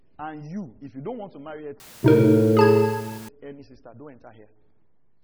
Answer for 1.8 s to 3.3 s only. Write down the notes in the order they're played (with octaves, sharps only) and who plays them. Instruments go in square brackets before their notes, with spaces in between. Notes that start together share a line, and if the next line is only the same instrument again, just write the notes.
[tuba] A2 [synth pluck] C3 D#4 A#4
[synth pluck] G#4 A5 G#6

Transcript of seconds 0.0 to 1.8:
And you, if you don't want to marry